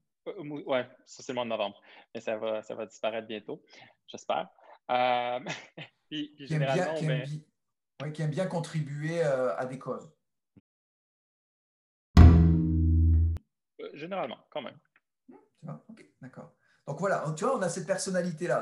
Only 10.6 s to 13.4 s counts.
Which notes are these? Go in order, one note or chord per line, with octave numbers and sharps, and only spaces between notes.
E2 D#4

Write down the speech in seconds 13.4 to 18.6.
euh, généralement, quand même. Tu vois ok, d'accord. Donc voilà, tu vois, on a cette personnalité-là.